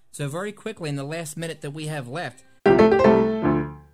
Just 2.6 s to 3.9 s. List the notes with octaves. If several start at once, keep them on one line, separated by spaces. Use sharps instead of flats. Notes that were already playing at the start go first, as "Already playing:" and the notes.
C2 C3 F3 G4
A3 A4
G4
C5
C2 C3 G3 A3 A4
D2 D3 F3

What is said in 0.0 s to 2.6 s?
So, very quickly, in the last minute that we have left,